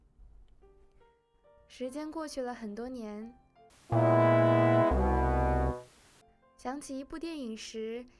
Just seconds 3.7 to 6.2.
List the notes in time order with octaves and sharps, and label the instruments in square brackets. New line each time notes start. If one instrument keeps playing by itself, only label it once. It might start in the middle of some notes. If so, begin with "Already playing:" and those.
[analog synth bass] A#2 [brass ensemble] G#3 B3 E4
[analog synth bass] C2 [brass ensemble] B2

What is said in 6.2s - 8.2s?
想起一部电影时，